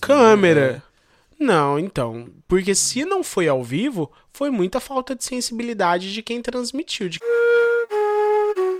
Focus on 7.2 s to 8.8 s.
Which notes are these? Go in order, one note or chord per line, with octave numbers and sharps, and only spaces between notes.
A#4
G#4
F#4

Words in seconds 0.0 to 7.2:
câmera. né? Não, então. Porque se não foi ao vivo, foi muita falta de sensibilidade de quem transmitiu, de